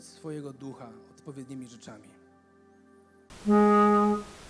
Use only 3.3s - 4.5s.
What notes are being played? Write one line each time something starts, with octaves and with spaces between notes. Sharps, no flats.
G#3